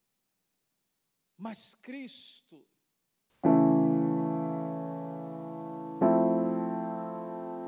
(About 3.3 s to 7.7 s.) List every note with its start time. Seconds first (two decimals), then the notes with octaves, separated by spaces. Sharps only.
3.43 C#3 E3 A3
6.01 F3 A3 C4 E4